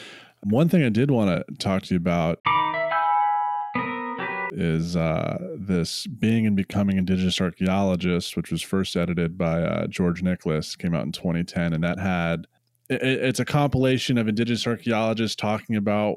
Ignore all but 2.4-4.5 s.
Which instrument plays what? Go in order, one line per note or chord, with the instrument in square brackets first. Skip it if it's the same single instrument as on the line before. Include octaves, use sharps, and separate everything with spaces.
[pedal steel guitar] D#3 D#4 A#5 B5 D6
E5
F#5 G#5 B5 E6 G6
B3 C4 A#4
F#3 G4 A#4 B4